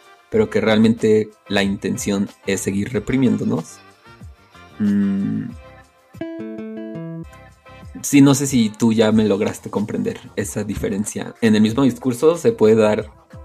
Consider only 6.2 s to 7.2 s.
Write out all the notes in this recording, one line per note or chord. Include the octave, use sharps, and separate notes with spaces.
E4
A3
A3
E4
E3